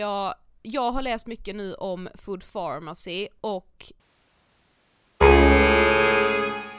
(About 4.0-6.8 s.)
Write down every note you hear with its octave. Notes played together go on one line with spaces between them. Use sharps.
C#2 A2 G#4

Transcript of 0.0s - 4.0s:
jag jag har läst mycket nu om Food Pharmacy och